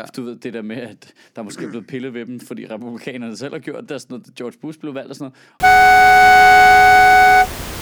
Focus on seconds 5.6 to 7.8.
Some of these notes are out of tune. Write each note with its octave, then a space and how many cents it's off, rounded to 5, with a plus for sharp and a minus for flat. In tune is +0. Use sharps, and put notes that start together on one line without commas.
G#4 -5 F#5 +10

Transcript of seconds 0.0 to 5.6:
Du ved, det der med, at der måske er blevet pillet ved dem, fordi republikanerne selv har gjort det, sådan noget, George Bush blev valgt og sådan noget.